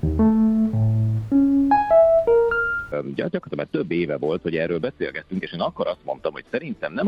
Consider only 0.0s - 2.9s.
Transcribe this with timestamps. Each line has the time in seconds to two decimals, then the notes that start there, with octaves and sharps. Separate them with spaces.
0.03 D#2
0.19 A3
0.73 A2
1.32 C#4
1.71 G#5
1.91 E5
2.27 A#4
2.51 F6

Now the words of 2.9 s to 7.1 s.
gyakorlatilag több éve volt, hogy erről beszélgettünk, és én akkor azt mondtam, hogy szerintem nem